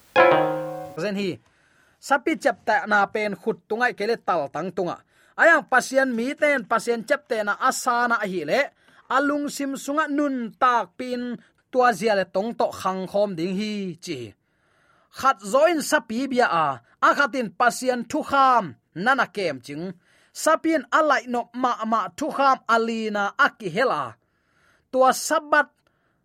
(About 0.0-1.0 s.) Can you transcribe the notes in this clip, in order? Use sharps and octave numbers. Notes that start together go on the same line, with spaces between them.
E4 F4 C5 C#5 F#5 G#5
D#3